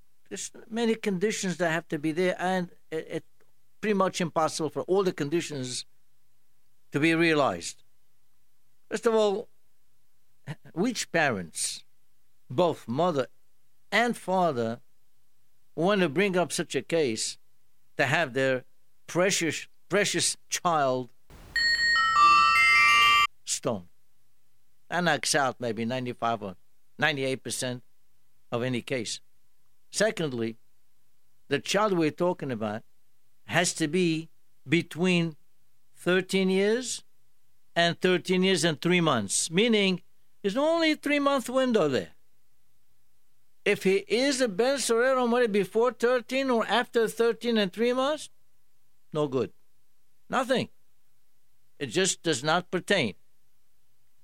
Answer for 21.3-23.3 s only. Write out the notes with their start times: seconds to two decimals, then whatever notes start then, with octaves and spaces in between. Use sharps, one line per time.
21.56 A#6
21.75 A#6
21.96 E6
22.16 D6
22.35 E6
22.55 C7
22.75 D7
22.88 F7
23.02 G7